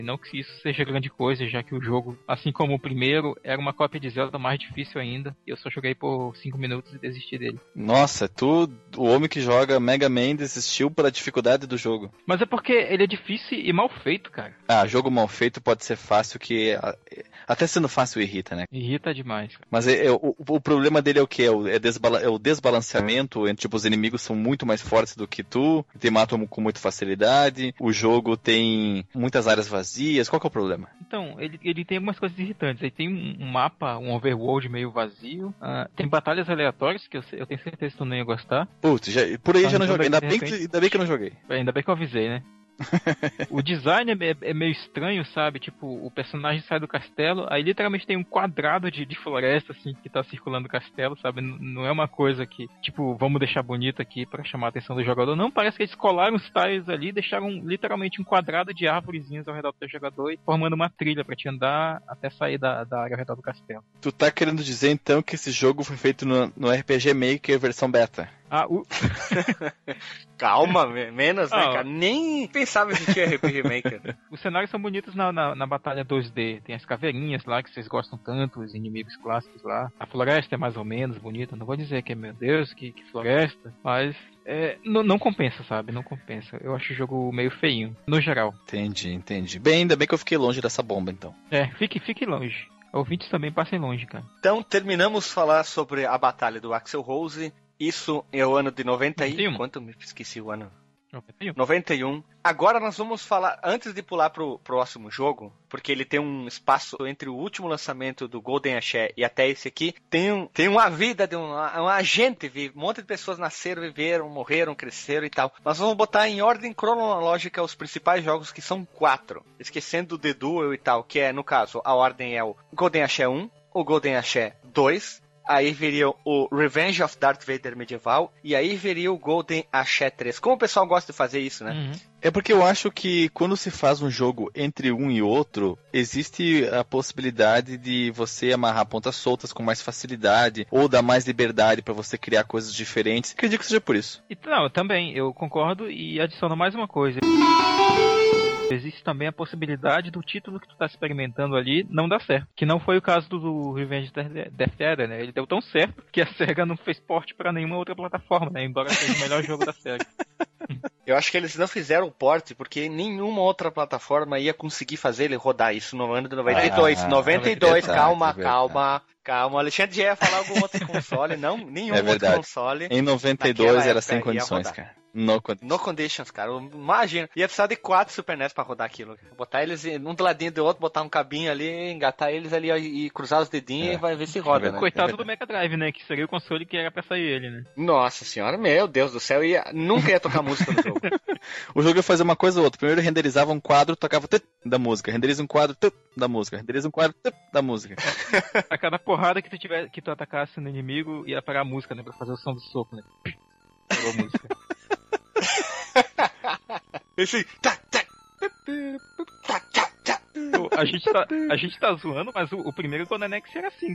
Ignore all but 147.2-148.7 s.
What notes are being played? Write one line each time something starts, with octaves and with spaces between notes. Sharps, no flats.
E4
D4
E4
F#4
G4
G4
A4
A4